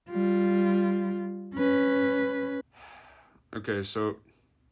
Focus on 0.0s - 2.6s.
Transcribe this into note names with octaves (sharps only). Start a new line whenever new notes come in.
G3 F4
C#4 B4